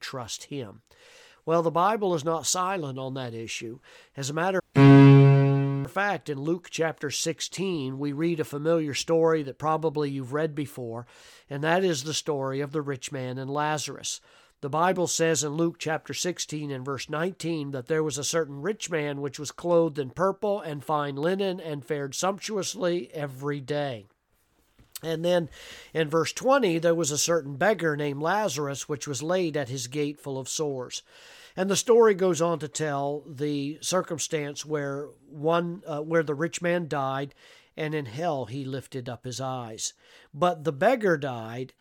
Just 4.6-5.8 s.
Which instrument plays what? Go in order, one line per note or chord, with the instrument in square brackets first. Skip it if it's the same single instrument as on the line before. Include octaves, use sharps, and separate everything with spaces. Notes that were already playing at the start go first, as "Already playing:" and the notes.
[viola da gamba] C#3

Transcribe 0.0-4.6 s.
trust Him? Well, the Bible is not silent on that issue. As a matter